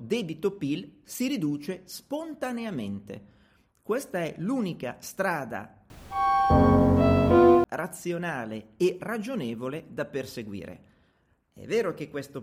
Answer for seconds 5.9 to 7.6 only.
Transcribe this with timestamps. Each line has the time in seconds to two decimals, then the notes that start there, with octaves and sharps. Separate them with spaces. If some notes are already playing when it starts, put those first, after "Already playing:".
6.13 G5 C#6
6.50 F#1 F2
6.98 E5
7.31 B3 F4